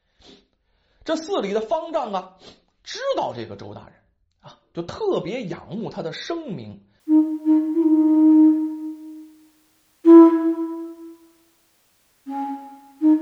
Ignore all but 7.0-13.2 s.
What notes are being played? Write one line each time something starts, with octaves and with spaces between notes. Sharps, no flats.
D#4
D#4
E4
D#4
E4
C#4
D#4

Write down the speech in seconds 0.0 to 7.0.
这寺里的方丈啊，知道这个周大人啊，就特别仰慕他的声名。